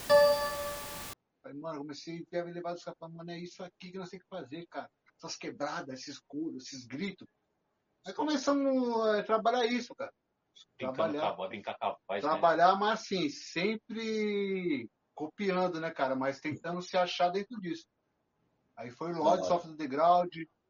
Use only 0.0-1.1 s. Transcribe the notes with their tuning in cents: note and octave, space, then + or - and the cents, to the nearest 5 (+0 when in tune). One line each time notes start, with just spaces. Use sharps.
D5 -20 A5 -20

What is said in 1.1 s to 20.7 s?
Falei, mano, comecei a me levar dos caras mano, é isso aqui que nós temos que fazer, cara. Essas quebradas, esses coros, esses gritos. Aí começamos a trabalhar isso, cara. Trabalhar. né? Trabalhar, mas assim, sempre copiando, né, cara? Mas tentando se achar dentro disso. Aí foi o Lords hora. of the Ground,